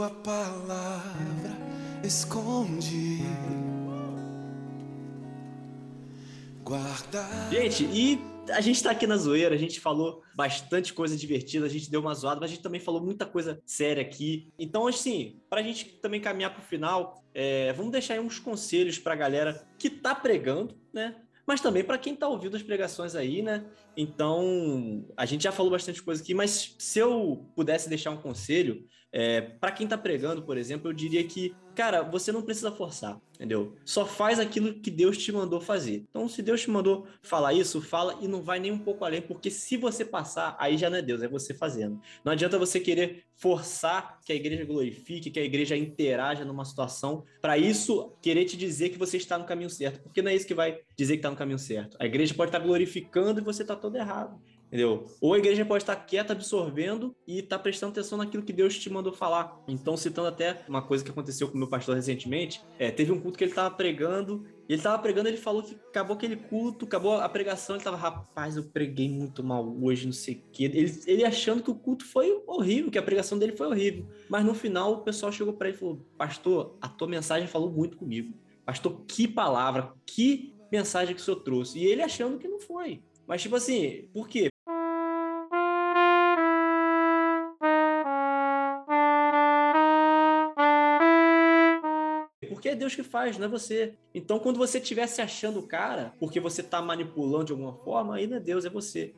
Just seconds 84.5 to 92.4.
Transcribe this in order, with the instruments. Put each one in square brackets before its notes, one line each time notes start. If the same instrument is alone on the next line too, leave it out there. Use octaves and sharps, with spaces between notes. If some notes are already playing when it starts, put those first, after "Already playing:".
[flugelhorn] E4
F4
F4
E4
D#4
C#4
D4
D4
D#4
D4
E4
D#4